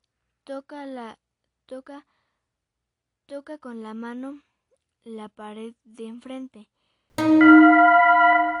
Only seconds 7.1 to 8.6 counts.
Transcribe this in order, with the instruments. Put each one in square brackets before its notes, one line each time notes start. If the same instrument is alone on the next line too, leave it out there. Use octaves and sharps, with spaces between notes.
[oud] D#4
[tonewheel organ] F5 B5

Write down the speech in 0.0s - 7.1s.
toca la toca toca con la mano la pared de enfrente.